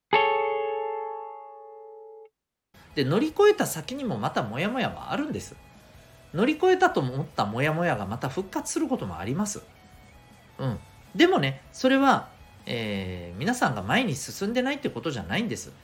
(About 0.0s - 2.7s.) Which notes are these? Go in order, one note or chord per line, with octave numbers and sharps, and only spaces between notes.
G#4 A4 C#5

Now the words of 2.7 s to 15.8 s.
で乗り越えた先にもまたモヤモヤはあるんです乗り越えたと思ったモヤモヤがまた復活することもあります。うん。でもねそれは、えー、皆さんが前に進んでないってことじゃないんです。